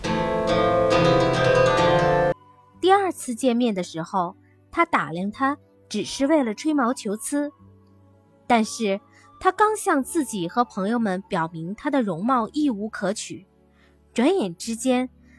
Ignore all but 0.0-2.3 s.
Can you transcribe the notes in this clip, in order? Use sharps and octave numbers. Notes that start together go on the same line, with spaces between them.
F2 E3 A3
A2 F3
E2 C3 F3 B3
E4
E4
E2 B2 C4
B3
B3
D4
F2 D3 F3 F4
A4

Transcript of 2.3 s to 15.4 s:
第二次见面的时候，他打量她。只是为了吹毛求疵，但是他刚向自己和朋友们表明他的容貌亦无可取，转眼之间，